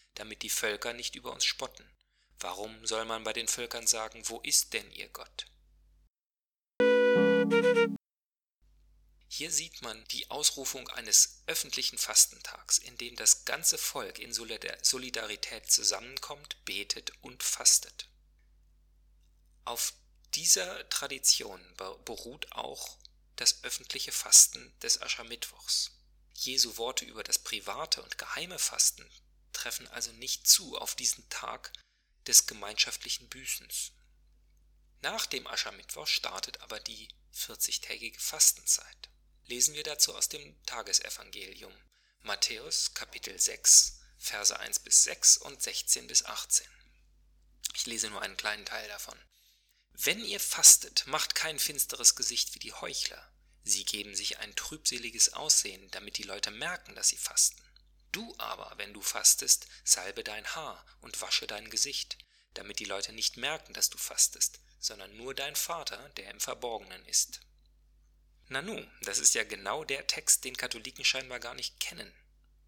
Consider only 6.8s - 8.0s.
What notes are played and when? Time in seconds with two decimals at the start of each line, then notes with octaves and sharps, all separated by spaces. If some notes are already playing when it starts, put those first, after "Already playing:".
Already playing: A3 C#4 F#4 A4 B4
7.16 F3 G#3 C#4
7.51 A#4
7.63 B4
7.75 A#4